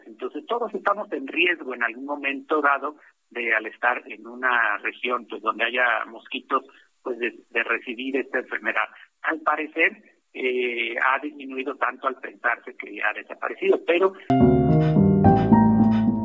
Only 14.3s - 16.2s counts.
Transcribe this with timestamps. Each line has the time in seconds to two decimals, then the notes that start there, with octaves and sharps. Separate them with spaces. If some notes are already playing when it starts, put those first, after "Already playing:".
Already playing: C3 F5
14.40 D2
14.69 D#3
14.96 G2
15.24 A1 G5
15.51 A2 A#5
15.80 A2
16.07 A2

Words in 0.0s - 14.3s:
Entonces, todos estamos en riesgo en algún momento dado de al estar en una región pues donde haya mosquitos pues de recibir esta enfermedad. Al parecer, eh, ha disminuido tanto al pensarse que ha desaparecido, pero